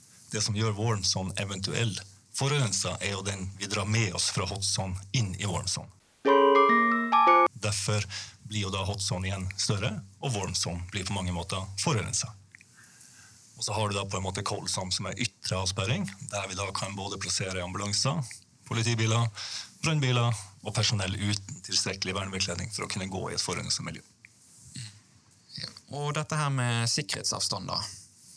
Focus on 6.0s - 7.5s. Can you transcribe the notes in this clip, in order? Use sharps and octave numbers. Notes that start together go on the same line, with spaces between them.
C#4 G#4 A4 C#5 B5 C6
D6 C7
A#3 A#6
E6
G#5 A5 D6
F4 C5 D6 C#7